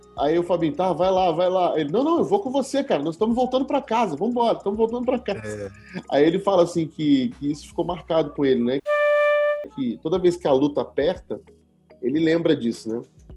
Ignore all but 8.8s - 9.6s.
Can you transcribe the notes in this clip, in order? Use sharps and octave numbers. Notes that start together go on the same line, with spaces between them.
D5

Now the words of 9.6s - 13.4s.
Que toda vez que a luta aperta, ele lembra disso, né?